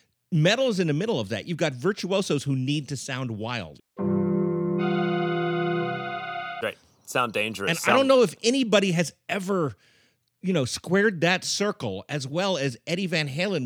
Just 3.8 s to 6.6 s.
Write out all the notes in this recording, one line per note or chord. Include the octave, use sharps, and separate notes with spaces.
G2 C3 E3 F4
F5 F#5 D#6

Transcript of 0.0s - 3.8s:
Metal is in the middle of that. You've got virtuosos who need to sound wild,